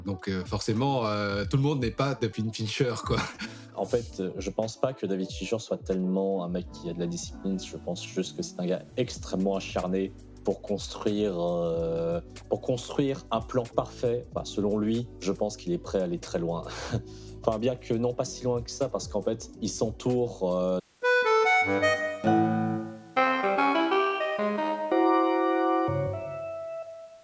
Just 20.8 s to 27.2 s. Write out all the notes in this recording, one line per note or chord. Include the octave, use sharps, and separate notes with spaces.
B4
A4
F#5
G2
D#5
A2 E3 F#5
C4
G3
C#4
E4
G4
D#5
G#3
D#4
E4 F#4 C5 F#5 A#5 D6
G2 C#3 C#5
E5